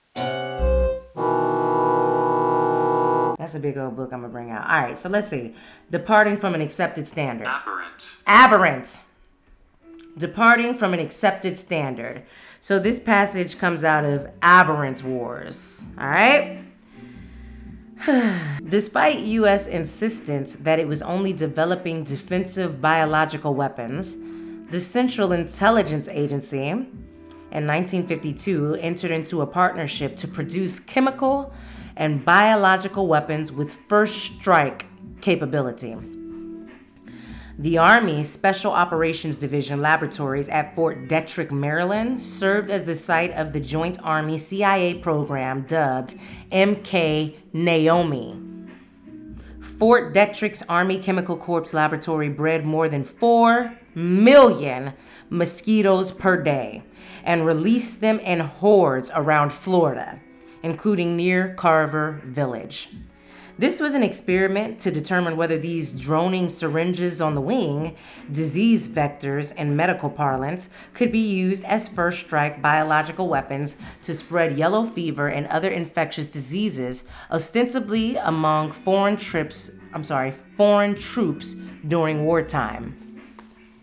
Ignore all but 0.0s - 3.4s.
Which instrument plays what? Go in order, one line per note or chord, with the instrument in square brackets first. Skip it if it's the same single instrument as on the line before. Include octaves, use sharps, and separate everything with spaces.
[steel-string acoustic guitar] C3 C#4 [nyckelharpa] F#5
[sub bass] B1 [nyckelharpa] C5
[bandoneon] B2 D#3 E3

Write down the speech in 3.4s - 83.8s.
that's a big old book I'm gonna bring out. All right, so let's see. Departing from an accepted standard. Aberrant. Aberrant. Departing from an accepted standard. So this passage comes out of Aberrant Wars. All right. Despite U.S. insistence that it was only developing defensive biological weapons, the Central Intelligence Agency in 1952 entered into a partnership to produce chemical and biological weapons with first strike capability. The Army Special Operations Division laboratories at Fort Detrick, Maryland, served as the site of the Joint Army CIA program dubbed MK Naomi. Fort Detrick's Army Chemical Corps laboratory bred more than 4 million mosquitoes per day and released them in hordes around Florida, including near Carver Village. This was an experiment to determine whether these droning syringes on the wing, disease vectors in medical parlance, could be used as first strike biological weapons to spread yellow fever and other infectious diseases, ostensibly among foreign trips, I'm sorry, foreign troops during wartime.